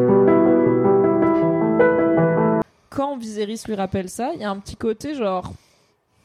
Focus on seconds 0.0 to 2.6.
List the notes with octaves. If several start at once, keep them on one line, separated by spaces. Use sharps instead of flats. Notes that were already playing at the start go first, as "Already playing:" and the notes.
Already playing: B2 B3
G3
E4
B3
B2
G3
E4
E4
E3
A3
B4
E4
E3
A3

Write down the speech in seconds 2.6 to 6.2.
quand Viserys lui rappelle ça, il y a un petit côté genre